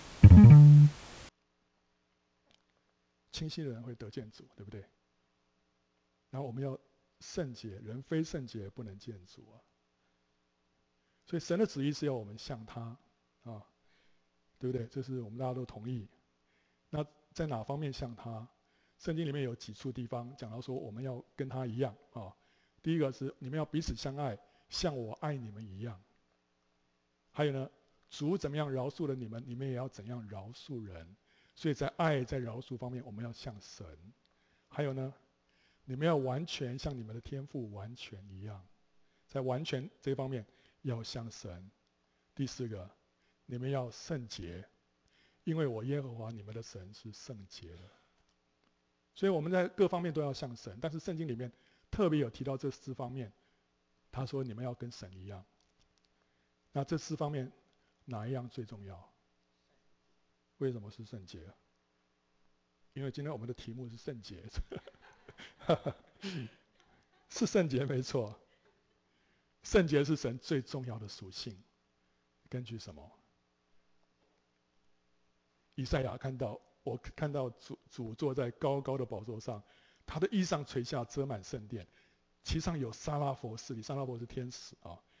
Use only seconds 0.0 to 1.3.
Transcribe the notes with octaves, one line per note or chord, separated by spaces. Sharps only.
G2
F2
G#3
A#2
D3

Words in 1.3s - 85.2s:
清心的人会得见主，对不对？然后我们要。圣洁，人非圣洁不能见主啊！所以神的旨意是要我们像他啊，对不对？这是我们大家都同意。那在哪方面像他？圣经里面有几处地方讲到说我们要跟他一样啊。第一个是你们要彼此相爱，像我爱你们一样。还有呢，主怎么样饶恕了你们，你们也要怎样饶恕人。所以在爱在饶恕方面，我们要像神。还有呢？你们要完全像你们的天赋完全一样，在完全这方面要像神。第四个，你们要圣洁，因为我耶和华你们的神是圣洁的。所以我们在各方面都要像神，但是圣经里面特别有提到这四方面，他说你们要跟神一样。那这四方面哪一样最重要？为什么是圣洁？因为今天我们的题目是圣洁。是圣洁没错，圣洁是神最重要的属性。根据什么？以赛亚看到，我看到主主坐在高高的宝座上，他的衣裳垂下遮满圣殿，其上有撒拉弗侍立，撒拉弗是天使啊，